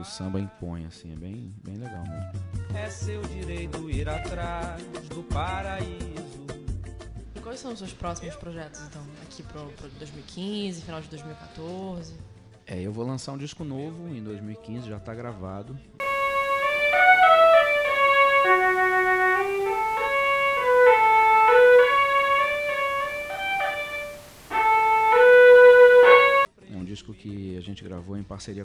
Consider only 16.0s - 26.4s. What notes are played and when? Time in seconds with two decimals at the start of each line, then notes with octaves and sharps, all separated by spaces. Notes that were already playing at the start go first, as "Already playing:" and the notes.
Already playing: C#5
16.62 D5
16.93 F#5
17.23 E5
17.53 D5
17.84 C#5
18.44 F#4
19.35 G4
19.66 A4
19.97 C#5
20.57 B4
20.86 A4
21.48 B4
21.79 C#5
22.39 D5
22.69 C#5
23.00 D5
23.29 G5
23.60 D5
24.51 A4
25.12 B4
26.03 C#5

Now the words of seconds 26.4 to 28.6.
É um disco que a gente gravou em parceria